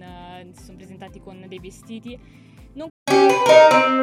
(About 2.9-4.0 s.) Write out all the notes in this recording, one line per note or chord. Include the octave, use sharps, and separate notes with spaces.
C#4 G4
B4
D#4 A#4
C4